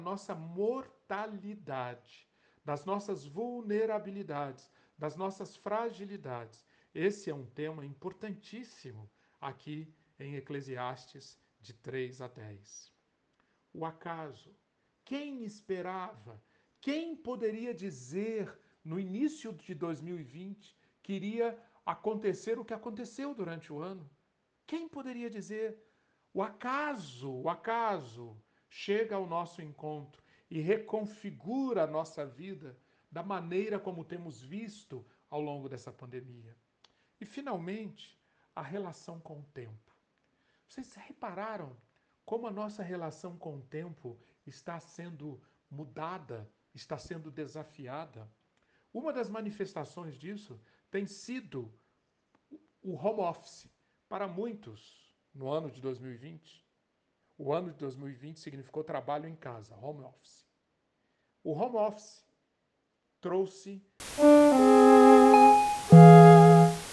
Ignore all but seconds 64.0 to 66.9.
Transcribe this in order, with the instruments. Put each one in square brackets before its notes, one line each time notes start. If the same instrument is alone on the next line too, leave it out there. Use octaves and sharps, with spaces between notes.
[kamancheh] D4
C4 G#4
[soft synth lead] G#5
[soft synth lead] E3 [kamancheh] G#4 F5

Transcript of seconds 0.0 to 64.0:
nossa mortalidade, das nossas vulnerabilidades, das nossas fragilidades. Esse é um tema importantíssimo aqui em Eclesiastes de 3 a 10. O acaso. Quem esperava quem poderia dizer no início de 2020 que iria acontecer o que aconteceu durante o ano? Quem poderia dizer? O acaso, o acaso chega ao nosso encontro e reconfigura a nossa vida da maneira como temos visto ao longo dessa pandemia. E, finalmente, a relação com o tempo. Vocês repararam como a nossa relação com o tempo está sendo mudada está sendo desafiada. Uma das manifestações disso tem sido o home office. Para muitos, no ano de 2020, o ano de 2020 significou trabalho em casa, home office. O home office trouxe